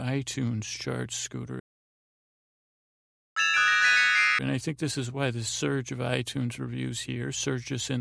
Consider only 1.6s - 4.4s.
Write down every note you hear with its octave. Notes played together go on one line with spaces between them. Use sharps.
E6 G#6 A6 E7 F7
D#6 F#6 G#6 D7
A#6 D7
F#6 G#6 A6 B6 D#7
F#6 B6 C#7
C7 D7 D#7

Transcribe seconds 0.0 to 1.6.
iTunes charts, Scooter.